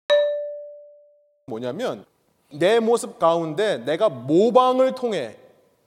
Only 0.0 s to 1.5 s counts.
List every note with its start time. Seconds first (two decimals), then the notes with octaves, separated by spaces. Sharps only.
0.10 D5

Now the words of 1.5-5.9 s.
뭐냐면 내 모습 가운데 내가 모방을 통해